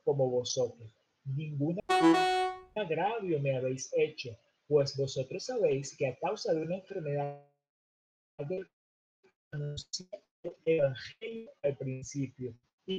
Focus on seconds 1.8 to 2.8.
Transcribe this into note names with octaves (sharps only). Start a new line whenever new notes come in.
F#4
E3
F#4